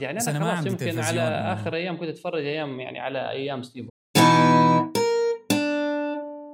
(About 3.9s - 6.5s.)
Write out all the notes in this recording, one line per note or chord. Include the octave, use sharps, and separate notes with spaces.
B2 E3 B3 D#4 E4
A#4
D4